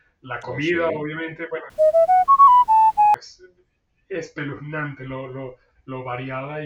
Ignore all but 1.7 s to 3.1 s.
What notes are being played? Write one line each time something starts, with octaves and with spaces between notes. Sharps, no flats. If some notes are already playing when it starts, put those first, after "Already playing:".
D#5
E5
F#5
C#6
C#6
B5
A5
G#5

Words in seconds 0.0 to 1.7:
La comida, obviamente, bueno,